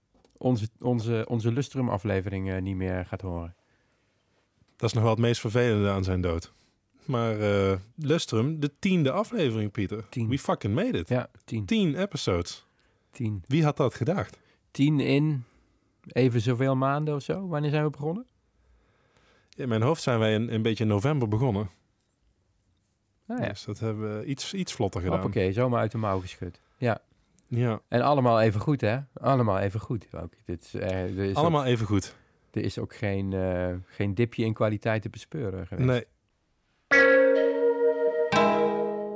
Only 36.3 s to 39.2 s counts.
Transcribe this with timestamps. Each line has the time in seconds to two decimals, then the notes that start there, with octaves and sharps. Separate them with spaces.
36.91 C#4 A#4 C5
37.34 D#5
38.32 G#3 E4 G5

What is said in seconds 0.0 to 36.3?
onze, onze, onze Lustrum-aflevering eh, niet meer gaat horen. Dat is nog wel het meest vervelende aan zijn dood. Maar Lustrum, de tiende aflevering, Pieter. Tien. We fucking made it. Ja, tien. Tien episodes. Tien. Wie had dat gedacht? Tien in even zoveel maanden of zo. Wanneer zijn we begonnen? In mijn hoofd zijn wij een, een beetje in november begonnen. Nou ja, Dus dat hebben we iets, iets vlotter gedaan. hoppakee, zomaar uit de mouw geschud. Ja, Ja, en allemaal even goed, hè? Allemaal even goed ook. Dit is, eh, er, is allemaal even goed. er is ook geen, eh, geen dipje in kwaliteit te bespeuren geweest. Nee,